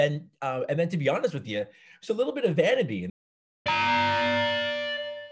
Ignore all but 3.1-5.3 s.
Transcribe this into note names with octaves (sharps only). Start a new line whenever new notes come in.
D5 A#5